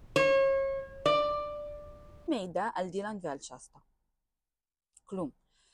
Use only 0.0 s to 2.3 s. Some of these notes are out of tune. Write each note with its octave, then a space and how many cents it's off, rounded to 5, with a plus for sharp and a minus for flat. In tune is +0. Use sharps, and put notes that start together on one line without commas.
C#5 -35
D5 +10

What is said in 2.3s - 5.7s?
מידע על דילן ועל שסטה. כלום.